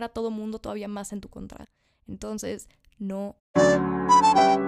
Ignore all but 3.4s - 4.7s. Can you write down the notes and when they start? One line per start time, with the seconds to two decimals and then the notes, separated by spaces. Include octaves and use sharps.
3.55 D2 D3 F#3 C#4 D5
4.09 B5
4.22 A5
4.35 G3 C#4 G4 B4 E5 G5